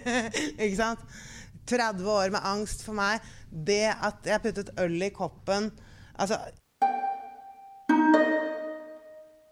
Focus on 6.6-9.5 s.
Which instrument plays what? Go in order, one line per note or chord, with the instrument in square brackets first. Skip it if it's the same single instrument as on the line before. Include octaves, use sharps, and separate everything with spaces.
[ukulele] G5
D#4
D#5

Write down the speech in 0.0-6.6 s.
ikke sant? 30 år med angst for meg. Det at jeg puttet øl i koppen Altså,